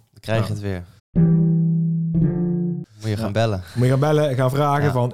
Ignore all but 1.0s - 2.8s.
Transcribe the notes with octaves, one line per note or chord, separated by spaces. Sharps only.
E3 G3
E3
D3 F3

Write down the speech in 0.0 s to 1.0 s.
Dan krijg je Ja. het weer.